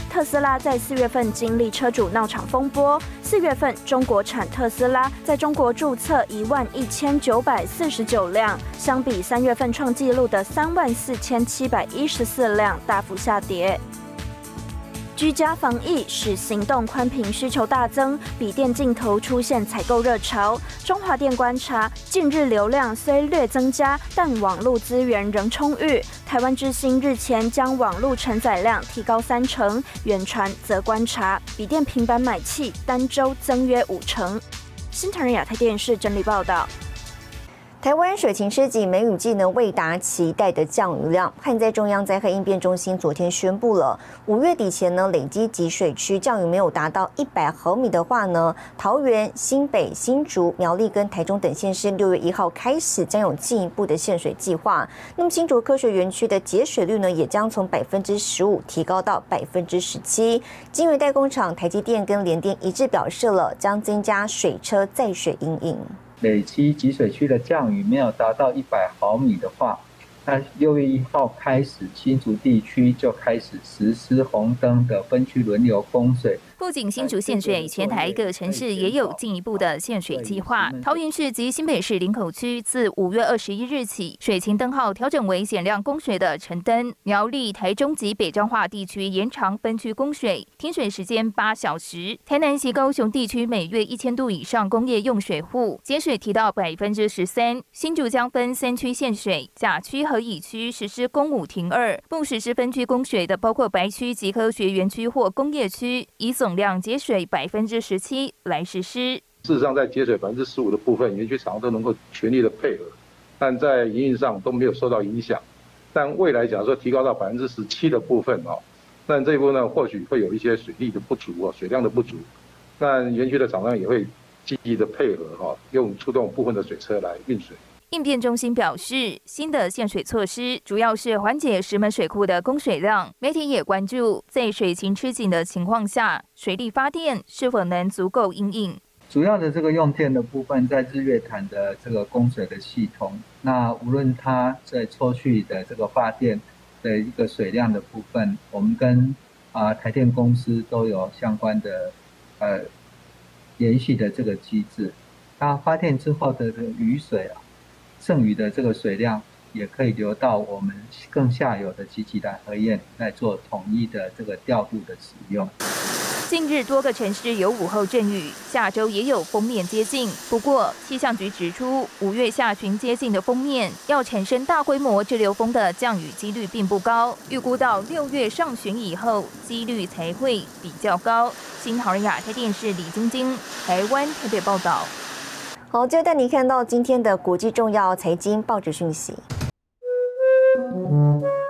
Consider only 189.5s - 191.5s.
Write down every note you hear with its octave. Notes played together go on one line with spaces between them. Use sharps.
B4
C5
B3
F#3
D3
C#5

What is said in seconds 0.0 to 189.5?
特斯拉在四月份经历车主闹场风波，四月份中国产特斯拉在中国注册一万一千九百四十九辆，相比三月份创纪录的三万四千七百一十四辆，大幅下跌。居家防疫使行动宽屏需求大增，笔电镜头出现采购热潮。中华电观察，近日流量虽略增加，但网络资源仍充裕。台湾之星日前将网络承载量提高三成，远传则观察笔电平板买气单周增约五成。新唐人亚太电视整理报道。台湾水情吃紧，梅雨季呢未达期待的降雨量。旱灾中央灾害应变中心昨天宣布了，五月底前呢累积集水区降雨没有达到一百毫米的话呢，桃园、新北、新竹、苗栗跟台中等县市六月一号开始将有进一步的限水计划。那么新竹科学园区的节水率呢也将从百分之十五提高到百分之十七。金源代工厂台积电跟联电一致表示了，将增加水车载水阴影。累积集水区的降雨没有达到一百毫米的话，那六月一号开始，新竹地区就开始实施红灯的分区轮流供水。不仅新竹限水，全台各城市也有进一步的限水计划。桃园市及新北市林口区自五月二十一日起，水情灯号调整为减量供水的橙灯。苗栗、台中及北彰化地区延长分区供水，停水时间八小时。台南及高雄地区每月一千度以上工业用水户节水提到百分之十三。新竹将分三区限水，甲区和乙区实施公五停二，不实施分区供水的包括白区及科学园区或工业区，以总量节水百分之十七来实施。事实上，在节水百分之十五的部分，园区厂商都能够全力的配合，但在营运上都没有受到影响。但未来假如说提高到百分之十七的部分哦，那这一部分呢，或许会有一些水利的不足哦，水量的不足。但园区的厂商也会积极的配合哈，用出动部分的水车来运水。应变中心表示，新的限水措施主要是缓解石门水库的供水量。媒体也关注，在水情吃紧的情况下，水力发电是否能足够应应。主要的这个用电的部分，在日月潭的这个供水的系统，那无论它在抽取的这个发电的一个水量的部分，我们跟啊台电公司都有相关的呃联系的这个机制。那发电之后的雨水啊。剩余的这个水量也可以流到我们更下游的集集来河堰来做统一的这个调度的使用。近日多个城市有午后阵雨，下周也有封面接近。不过气象局指出，五月下旬接近的封面要产生大规模滞留风的降雨几率并不高，预估到六月上旬以后，几率才会比较高。新唐人亚太电视李晶晶，台湾特别报道。好，接着带你看到今天的国际重要财经报纸讯息。